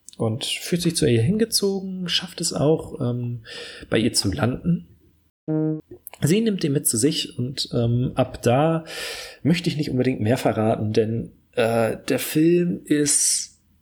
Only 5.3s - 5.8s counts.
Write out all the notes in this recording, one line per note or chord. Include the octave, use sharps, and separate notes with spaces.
D#3